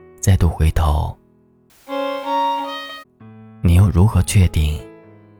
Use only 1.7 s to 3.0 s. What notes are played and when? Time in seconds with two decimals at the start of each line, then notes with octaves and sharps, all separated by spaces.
1.88 C#4 C5
2.25 C#4 A#5
2.65 D#5